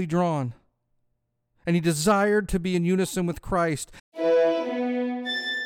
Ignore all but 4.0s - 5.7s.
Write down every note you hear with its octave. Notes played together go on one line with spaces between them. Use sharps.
E4 B4
B3
A6